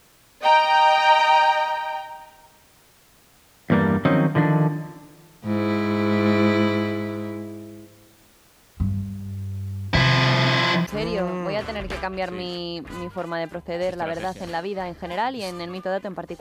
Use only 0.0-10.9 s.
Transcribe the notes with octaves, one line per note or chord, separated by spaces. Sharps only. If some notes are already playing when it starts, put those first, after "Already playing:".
D#5 G5 A#5
E2 G2 G3 A#3 D4
D#3 F3 F#3 C4 C#4 D#4
D3 D#3 F3 D4
G#2 E4
G2
C3 F3 E4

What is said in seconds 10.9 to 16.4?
serio, Mm. voy a tener que cambiar mi, mi forma de proceder, la verdad, en la vida en general y en el mito dato en particular.